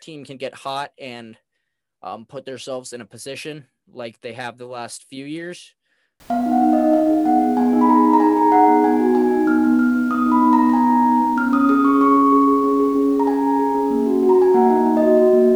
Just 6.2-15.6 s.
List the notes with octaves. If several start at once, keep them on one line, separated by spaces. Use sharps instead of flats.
B3 F5
D#4
F#5
D#4
D#4 D#5
D#4 F5
G#4
B3 F#5
G#4
B3 G#5
D#4
B5
G#4 A#5
D#4
A#5
D#4 G#5
G#4
D#4 F#5
B3
B3 G#5
F#4
D#4 G#5
D#4
B3 F6
B3
B3 F6
D#4
B3 D#6
D#4
B5
B3
A#5
B3
A#5
B3 G#5
D#4
B3
B3
C#4 F6
C#4 D#6
G#4 D#6
C#4 C#6
C#4 C#6
G#4
G#4
G#4
C#4
G#4
C#4
C#4
A#5
G#4 G#5
G#4
G#4
C#4
A#3
F#4
F#4
A#5
F#4 G#5
A#3 F#5
D#4
A#3
D#5
F#4
F#4
A#3